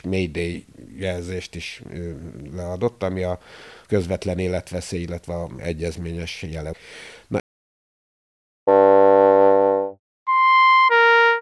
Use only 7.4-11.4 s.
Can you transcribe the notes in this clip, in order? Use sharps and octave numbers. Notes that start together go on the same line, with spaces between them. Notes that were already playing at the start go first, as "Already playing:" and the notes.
G2
C6
A#4